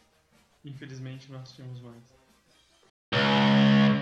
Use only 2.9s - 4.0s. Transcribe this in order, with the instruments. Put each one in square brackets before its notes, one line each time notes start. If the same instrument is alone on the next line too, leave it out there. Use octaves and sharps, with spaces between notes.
[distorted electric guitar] C#2